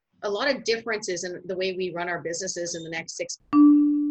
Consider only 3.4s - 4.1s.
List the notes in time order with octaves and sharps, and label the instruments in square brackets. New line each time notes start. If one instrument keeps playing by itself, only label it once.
[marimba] D4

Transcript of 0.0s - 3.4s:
a lot of differences in the way we run our businesses in the next six